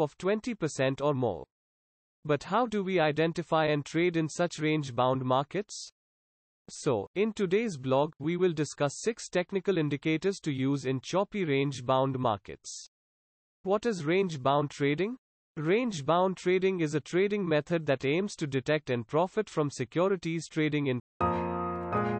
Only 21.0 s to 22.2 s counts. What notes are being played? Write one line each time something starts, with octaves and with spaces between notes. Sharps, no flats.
F2 F3 A#3 D#6
A#2 G#3 D#6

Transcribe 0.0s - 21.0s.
of 20% or more. But how do we identify and trade in such range bound markets? So, in today's blog, we will discuss six technical indicators to use in choppy range bound markets. What is range bound trading? Range bound trading is a trading method that aims to detect and profit from securities trading in